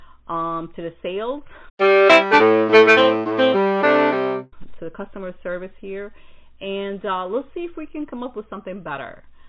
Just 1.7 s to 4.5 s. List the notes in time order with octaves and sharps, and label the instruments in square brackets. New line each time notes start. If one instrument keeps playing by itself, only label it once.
[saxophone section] G3
G3 C4 E4
A3 D4
A2
A2
A3
A3
A2 C4
A2
C4
G3
C3 A3 D4
G3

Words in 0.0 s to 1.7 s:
um, to the sales,